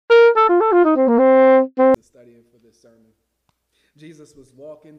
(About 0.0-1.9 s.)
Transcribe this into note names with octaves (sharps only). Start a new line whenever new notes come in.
A#4
A4
F4
A4
F4
D#4
C4
A#3
C4
C4